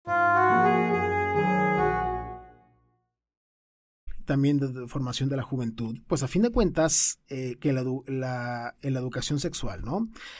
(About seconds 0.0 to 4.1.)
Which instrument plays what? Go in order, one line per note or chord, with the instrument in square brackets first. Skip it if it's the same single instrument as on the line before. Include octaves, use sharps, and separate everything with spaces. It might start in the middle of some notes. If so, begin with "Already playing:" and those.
[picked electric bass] G#2 [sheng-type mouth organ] F4
[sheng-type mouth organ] F#4
[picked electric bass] F3 A#3
[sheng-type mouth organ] G#4
[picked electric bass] F#2 [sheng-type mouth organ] G#4
[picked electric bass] D#3 F#3 [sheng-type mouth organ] G#4
[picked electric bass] A#1 [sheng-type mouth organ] F#4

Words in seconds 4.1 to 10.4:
también de, de formación de la juventud, pues a fin de cuentas, eh, que la, la, en la educación sexual, ¿no?